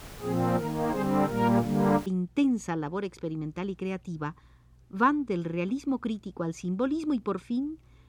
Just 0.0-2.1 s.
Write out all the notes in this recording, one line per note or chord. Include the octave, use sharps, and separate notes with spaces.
A#2 F3 C4 G#4
D#3 A#3 A#4
D3 G3 C4 G#4 C5
A#2 G3 A#3 A#4
D3 G3 A#3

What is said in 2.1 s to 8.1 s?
intensa labor experimental y creativa van del realismo crítico al simbolismo y por fin